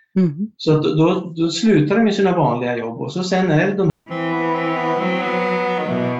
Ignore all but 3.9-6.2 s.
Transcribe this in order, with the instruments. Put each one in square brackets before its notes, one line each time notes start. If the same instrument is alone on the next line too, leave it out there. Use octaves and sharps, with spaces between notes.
[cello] E3 [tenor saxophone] C4
[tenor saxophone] B3
C4
B3
[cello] F#3 [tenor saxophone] C4
[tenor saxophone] B3
D#3
[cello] B2 [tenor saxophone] E3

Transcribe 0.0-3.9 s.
Mm. Så då, då slutar de med sina vanliga jobb och så sen är det de